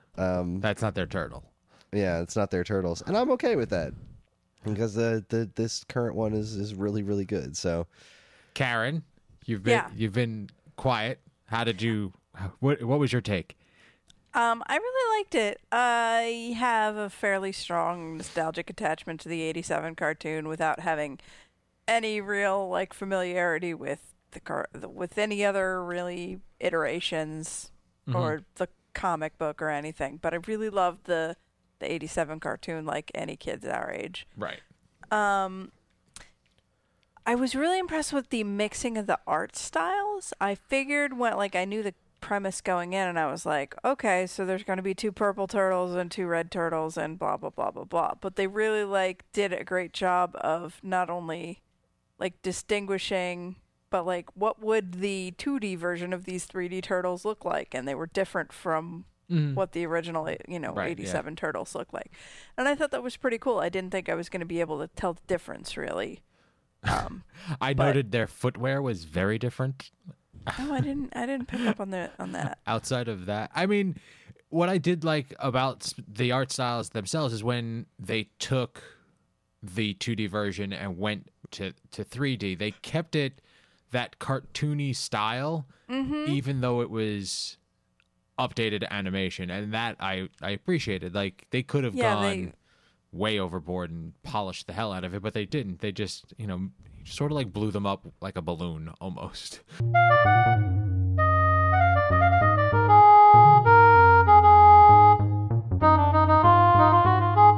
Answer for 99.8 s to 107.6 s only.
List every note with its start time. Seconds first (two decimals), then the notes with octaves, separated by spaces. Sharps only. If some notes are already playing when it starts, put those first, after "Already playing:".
Already playing: A#2
99.95 F5
100.10 D5
100.25 G#2 F#5
100.35 A#2
100.46 A#2
100.56 G#2
100.67 F#2
100.76 G#2
100.88 F#2
101.18 D#5
101.73 F#5
101.80 F5
101.96 D5
102.10 F#2 D#5
102.21 F5
102.32 F5
102.41 G#2 D#5
102.57 D5
102.72 G#2 A#4
102.88 G#4
103.34 A#2
103.45 D3
103.54 B2
103.65 G#2 A#4
103.96 F#2
104.27 F2 G#4
104.43 G#4
104.89 G#2
105.19 G#2
105.50 A#2
105.71 F#2
105.81 F#2 D#4
105.97 D4
106.13 D#4
106.28 D#4
106.43 G#2 F4
106.75 G#2 D#4
106.92 F4
107.05 G#2 F#4
107.20 F4
107.36 G#4